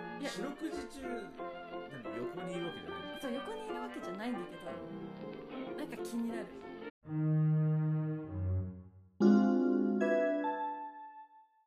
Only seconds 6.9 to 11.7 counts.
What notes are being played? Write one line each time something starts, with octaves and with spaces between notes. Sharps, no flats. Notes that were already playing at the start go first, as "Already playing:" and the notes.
D#3
F#2
G#3 C4 D4 F4 F#4
D4 B4 E5 G#6
A5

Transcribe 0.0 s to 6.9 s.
四六時中何横にいるわけじゃない。そう横にいるわけじゃないんだけどなんか気になる。